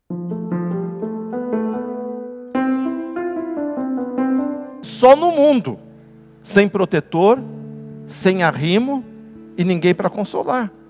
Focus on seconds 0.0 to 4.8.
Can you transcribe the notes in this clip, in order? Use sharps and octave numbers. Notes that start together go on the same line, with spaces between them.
F3
A3
F3
G3
A3
B3
A3
B3
C4
E4
F4
E4
D4
C4
B3
C4
D4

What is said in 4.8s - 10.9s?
só no mundo, sem protetor, sem arrimo e ninguém para consolar.